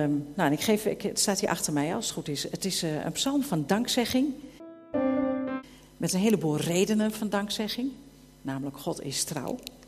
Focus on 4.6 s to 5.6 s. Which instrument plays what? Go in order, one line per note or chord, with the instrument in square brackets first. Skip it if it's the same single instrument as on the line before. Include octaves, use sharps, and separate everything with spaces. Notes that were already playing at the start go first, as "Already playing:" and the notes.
Already playing: [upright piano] E4
[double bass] C4 [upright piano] D4
[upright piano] D4
C4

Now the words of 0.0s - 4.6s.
nou, en ik geef, het staat hier achter mij als het goed is. Het is uh, een psalm van dankzegging.